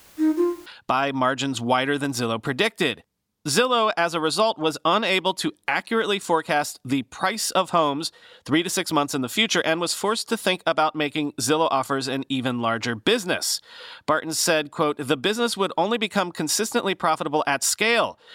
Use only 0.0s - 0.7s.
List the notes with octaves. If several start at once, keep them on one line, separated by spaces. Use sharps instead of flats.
D#4
F4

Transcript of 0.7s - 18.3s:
by margins wider than Zillow predicted. Zillow, as a result, was unable to accurately forecast the price of homes three to six months in the future and was forced to think about making Zillow offers an even larger business. Barton said, quote, the business would only become consistently profitable at scale.